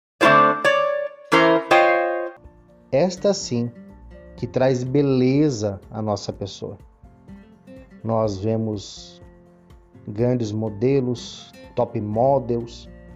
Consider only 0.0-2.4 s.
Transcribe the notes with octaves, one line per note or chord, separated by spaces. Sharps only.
D3 A3 C4 F4 C5 D5
C#5 D5
E3 C#4 E4 A#4 C5
F4 C5 C#5 D#5 F5 G5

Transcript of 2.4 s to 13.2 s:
esta sim, que traz beleza à nossa pessoa. Nós vemos grandes modelos, top models,